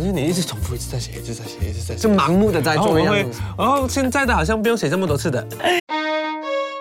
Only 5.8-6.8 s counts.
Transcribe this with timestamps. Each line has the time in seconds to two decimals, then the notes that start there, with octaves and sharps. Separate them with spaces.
5.91 D#4
6.45 C#5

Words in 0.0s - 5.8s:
就是你一直重复，一直在写，一直在写，一直在写就。盲目的在做一样然后现在的好像不用写这么多次的。